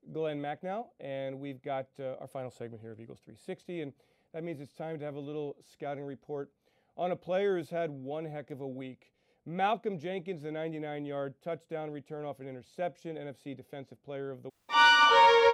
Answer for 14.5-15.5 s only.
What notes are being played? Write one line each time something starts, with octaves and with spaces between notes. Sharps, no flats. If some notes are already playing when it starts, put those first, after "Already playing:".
A#5 D6 F#6
A#4 C#5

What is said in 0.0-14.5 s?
Glen Macnow, and we've got uh, our final segment here of Eagles 360, and that means it's time to have a little scouting report on a player who's had one heck of a week. Malcolm Jenkins, the 99 yard touchdown return off an interception, NFC Defensive Player of the